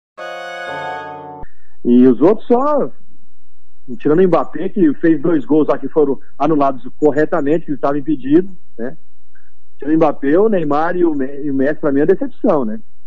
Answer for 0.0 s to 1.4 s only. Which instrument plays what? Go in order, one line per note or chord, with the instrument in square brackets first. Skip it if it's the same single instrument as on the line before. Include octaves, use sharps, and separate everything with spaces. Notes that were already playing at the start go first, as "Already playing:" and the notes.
[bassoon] F3 [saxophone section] C#5 D#5 [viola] F#5
[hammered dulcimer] F#2 D3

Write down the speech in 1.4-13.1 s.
E os outros só tirando o Mbappé, que fez dois gols lá que foram anulados corretamente, que estava impedido, né? Tirando o Mbappé, o Neymar e o, Messi, para mim, é decepção, né?